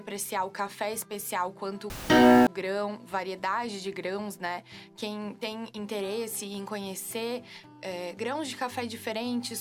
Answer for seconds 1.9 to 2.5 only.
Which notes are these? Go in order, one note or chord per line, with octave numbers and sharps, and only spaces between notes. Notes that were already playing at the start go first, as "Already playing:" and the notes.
B2 D#4